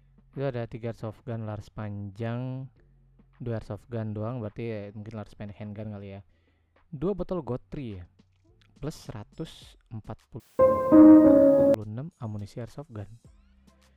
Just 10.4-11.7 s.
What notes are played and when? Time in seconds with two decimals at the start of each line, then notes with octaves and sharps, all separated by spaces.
10.59 C5
10.92 D#4
11.24 C#4
11.58 C#4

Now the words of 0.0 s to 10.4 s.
itu ada tiga airsoft gun laras panjang, dua airsoft gun doang, berarti ya, mungkin laras pendek handgun kali ya. Dua botol gotri ya, plus 146